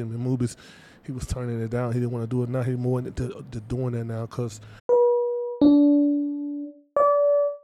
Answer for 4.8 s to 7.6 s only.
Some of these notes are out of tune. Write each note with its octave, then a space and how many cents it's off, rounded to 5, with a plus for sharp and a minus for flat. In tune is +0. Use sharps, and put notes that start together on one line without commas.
B4 -40
D4 -25
D5 -30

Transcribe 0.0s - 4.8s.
him movies. He was turning it down. He didn't want to do it now. He more into to doing that now because,